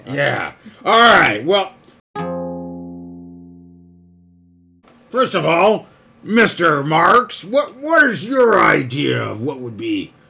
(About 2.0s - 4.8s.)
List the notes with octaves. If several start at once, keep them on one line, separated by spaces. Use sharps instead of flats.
F2 G#4